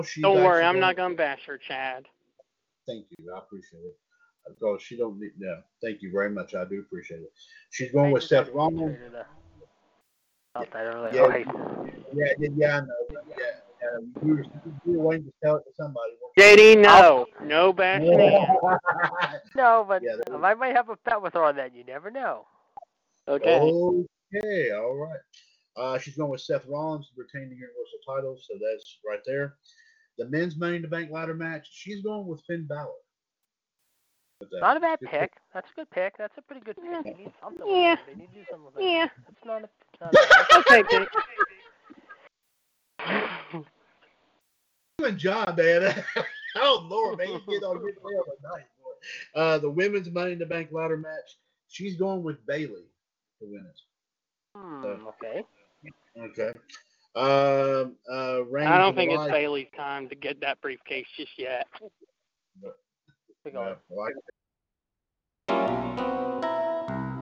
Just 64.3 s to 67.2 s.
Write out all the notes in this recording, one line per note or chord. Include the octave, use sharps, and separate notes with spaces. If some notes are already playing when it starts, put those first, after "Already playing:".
F#3 G3 A#3 C#4 E4 F4
B1
B3 C4 F#4
E4 A#5
C2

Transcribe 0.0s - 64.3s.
She. Don't worry, I'm not gonna bash her, Chad. Thank you. I appreciate it. Because she don't need. No. Thank you very much. I do appreciate it. She's going with I just Seth Rollins. traitor the- Thought that earlier. Yeah. Yeah, yeah, yeah, I know. Yeah. Uh, you, were, you were waiting to tell it to somebody. weren't JD, no, no bashing you? Ann. No, but Yeah, that I might have a bet with her on that. You never know. Okay. Okay, all right. Uh, she's going with Seth Rollins to retain the Universal title, so that's right there. The men's Money in the Bank ladder match, she's going with Finn Balor. Not a bad Good pick. That's a good pick. That's a pretty good pick. They need something. Yeah. They need to do something. Yeah. It's not a. It's not a Okay, Jake. And John, man. oh, Lord, man. You get on your tail tonight, boy. Uh, the women's Money in the Bank ladder match, she's going with Bayley to win it. hmm, okay. Okay. Um, uh, Reigns I don't think it's Bayley's time to get that briefcase just yet. Yeah, well,